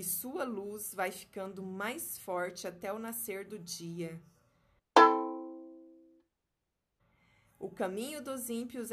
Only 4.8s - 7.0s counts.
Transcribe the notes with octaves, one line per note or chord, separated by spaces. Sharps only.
C4 E4 A4